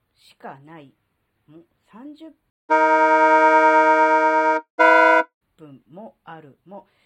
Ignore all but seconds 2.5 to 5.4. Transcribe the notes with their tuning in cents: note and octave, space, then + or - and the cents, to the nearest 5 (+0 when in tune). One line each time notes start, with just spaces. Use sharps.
D#4 +15 A#4 +0
E4 -40 B4 +10 F5 +0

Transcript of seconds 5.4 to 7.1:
分もあるも、